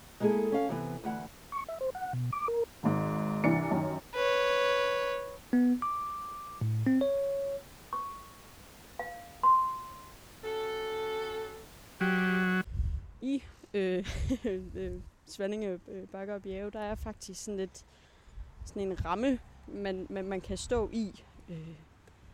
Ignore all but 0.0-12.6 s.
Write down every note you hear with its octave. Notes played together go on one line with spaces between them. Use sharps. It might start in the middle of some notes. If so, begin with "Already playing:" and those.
G#3 A#3 D#4 E4 G#4 A4
C#4 F5
C3 E3 B3
D2 E3 F#5
C#6
E5
C5
F#5
B2
D6
A#4
G#1 G#2
C2 E3 D4 C#7
F#2 D#3
B4 C#5
B3
D6
A2
C4
C#5
C#6
F5
C6
C#4 F#4 A4
F#3 G4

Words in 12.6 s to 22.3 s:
i øh, øh, Svandinge øh, Bakker og Bjerge, der er faktisk sådan lidt sådan en ramme, man, man, man kan stå i, øh,